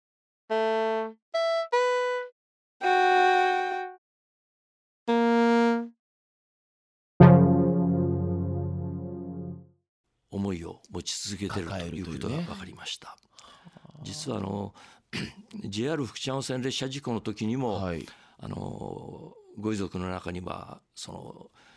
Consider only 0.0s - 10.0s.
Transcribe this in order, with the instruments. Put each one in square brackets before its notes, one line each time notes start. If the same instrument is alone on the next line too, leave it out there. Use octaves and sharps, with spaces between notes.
[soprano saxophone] A3
E5
B4
[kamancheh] F#4 G5
[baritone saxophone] A#3
[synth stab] F#2 C#3 F3